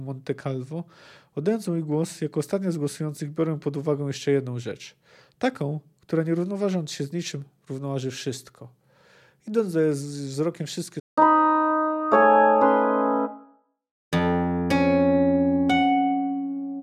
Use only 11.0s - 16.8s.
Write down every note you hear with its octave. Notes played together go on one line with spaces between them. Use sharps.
D#4 B5
A3 C#5 G#5
C#4 B4 C6
F2
C#4
F#5